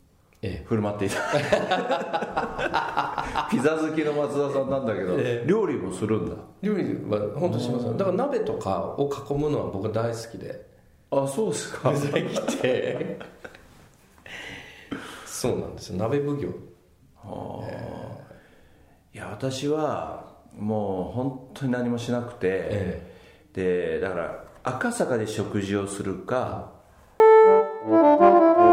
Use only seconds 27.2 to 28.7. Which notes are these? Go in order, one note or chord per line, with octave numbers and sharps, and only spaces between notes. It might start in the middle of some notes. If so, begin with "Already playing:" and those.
Already playing: A4
G3
A2
E4
D4
G3 F4
F4
E4
A2 F4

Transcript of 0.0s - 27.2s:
え振る舞っていた。ピザ好きの松田さんなんだけど、ええ。料理もするんだ。料理は本当します。よだから鍋とかを囲むのは僕大好きで。あそうですか。できて。そうなんですよ。鍋奉行。いや私はもう本当に何もしなくて、え。でだから赤坂で食事をするか